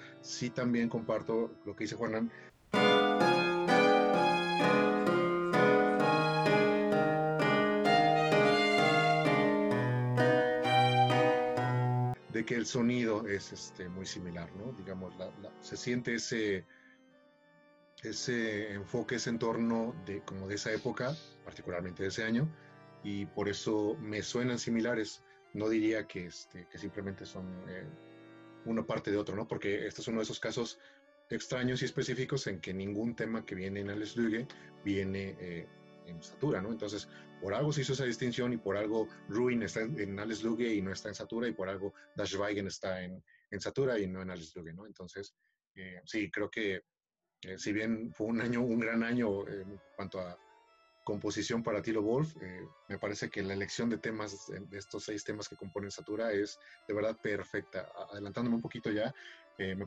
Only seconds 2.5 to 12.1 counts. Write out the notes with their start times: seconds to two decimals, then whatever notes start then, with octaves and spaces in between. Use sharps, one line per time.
2.74 G#3 B3 D4 F5
3.20 F3 G#5
3.67 G#3 B3 D4 G5
4.14 F3 G#5
4.60 G#3 B3 D4
5.07 F3
5.53 G#3 B3 D4
5.99 D#3 G#5
6.46 G#3 D4
6.92 D#3
7.39 G#3 D4
7.85 D#3 F5
8.17 D#5
8.32 G#3 D4
8.47 F5
8.78 D#3
9.25 G#3 D4
9.71 B2
10.17 B3 D#4
10.64 B2 G5
11.10 B3 D#4
11.57 B2